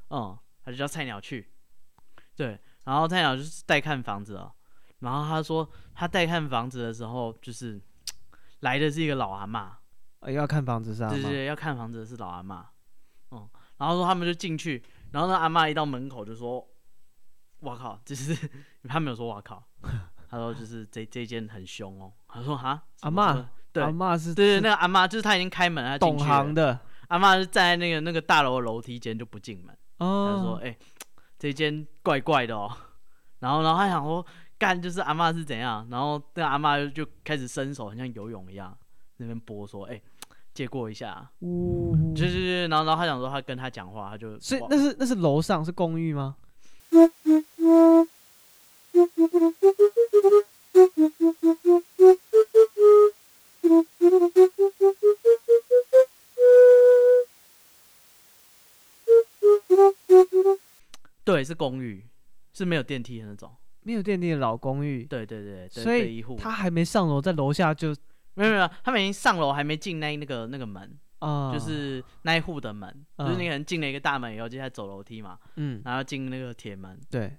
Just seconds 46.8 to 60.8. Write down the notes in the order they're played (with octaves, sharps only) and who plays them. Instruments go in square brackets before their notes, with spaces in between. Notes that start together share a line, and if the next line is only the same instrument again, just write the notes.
[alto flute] E4
D#4
E4
F4
E4
F4
E4
G4
G#4
A#4
G#4
G4
G#4
F#4
D#4
E4
E4
F4
F#4
A4
A4
G#4
F4
E4
F4
F#4
F4
F#4
G4
G4
G#4
A#4
A#4
B4
C5
B4
A#4
G#4
F#4
G4
F#4
F#4
G4